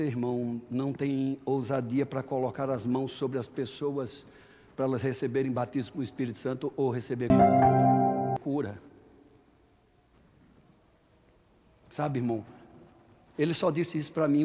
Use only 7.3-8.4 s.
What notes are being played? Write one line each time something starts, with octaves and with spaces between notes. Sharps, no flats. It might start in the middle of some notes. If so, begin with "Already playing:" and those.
Already playing: C3 G3 C4 E5
F5
G5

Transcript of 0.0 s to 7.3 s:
irmão, não tem ousadia para colocar as mãos sobre as pessoas para elas receberem batismo com o Espírito Santo ou receber